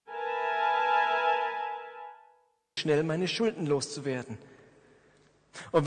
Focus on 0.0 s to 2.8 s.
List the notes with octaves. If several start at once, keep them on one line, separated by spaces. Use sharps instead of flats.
A#4 B4 E5 G#5 A5